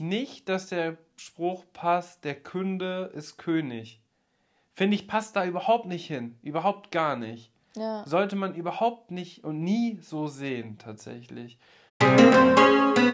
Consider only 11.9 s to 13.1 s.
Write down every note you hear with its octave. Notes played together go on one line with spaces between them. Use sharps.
C3 G3 G#4
D2 A#3 C4
F#2 C5
C#4 G#4 C#5
B3